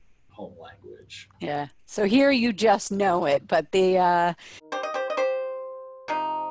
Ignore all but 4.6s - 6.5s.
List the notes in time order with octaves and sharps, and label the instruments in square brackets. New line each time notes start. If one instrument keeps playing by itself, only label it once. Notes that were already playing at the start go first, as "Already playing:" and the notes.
Already playing: [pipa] D#3
G4 C5
D#5
G4 C5
D#5
G4 C5
C3 F3 D#4